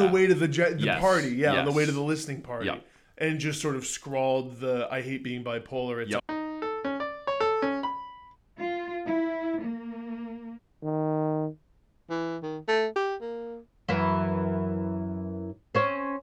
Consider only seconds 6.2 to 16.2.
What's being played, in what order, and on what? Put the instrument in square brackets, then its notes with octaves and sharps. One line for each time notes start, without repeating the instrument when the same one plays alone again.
[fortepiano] D#4
A4
C#4
D5
C#5
A4
C#4
B5
[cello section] F4
E4
A#3
[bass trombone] D#3
[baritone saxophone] E3
D#3
A3
G4
A#3
[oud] F#2 E3 E4
C4 C#4 C5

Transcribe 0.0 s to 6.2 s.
the way to the je- the Yes, party, yeah, on the way to the listening party, Yep. And just sort of scrawled the "I hate being bipolar, it's Yep.